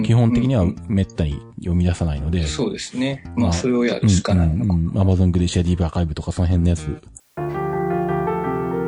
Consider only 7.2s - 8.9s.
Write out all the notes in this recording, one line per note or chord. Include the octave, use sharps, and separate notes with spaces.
D2 F4
F3 G4
F3 G4
D2 F4
D2 G4
D2 A4
C3 G4
F3
A#4